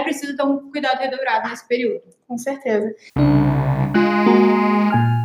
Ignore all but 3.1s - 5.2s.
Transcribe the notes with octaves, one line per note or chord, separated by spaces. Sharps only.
C2 C#3 D4
G#3 F4 F#6
A#3 F#4 A#5
A#2 G#5 F6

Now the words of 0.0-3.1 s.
precisa ter um cuidado redobrado nesse período. Com certeza.